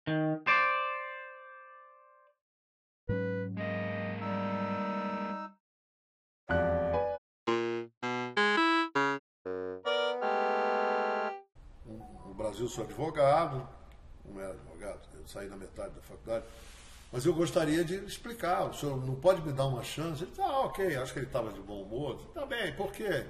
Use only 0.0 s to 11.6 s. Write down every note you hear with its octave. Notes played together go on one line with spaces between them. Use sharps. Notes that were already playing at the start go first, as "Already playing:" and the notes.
D#3
C5 D5
G#2 F#3 C#4 B4
G#3 A#3 D#5
G3 D#4 E6
E1 F2 D5 F#6
B4 G#5
A#2
B2
G#3
E4
C#3
F#2
B3 A#4 D5
G#3 A3 G4 F6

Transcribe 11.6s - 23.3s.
no Brasil sou advogado, não era advogado, eu saí na metade da faculdade, Mas eu gostaria de explicar. O senhor não pode me dar uma chance? Ele disse, ah, ok, acho que ele estava de bom humor. Disse, tá bem, por quê?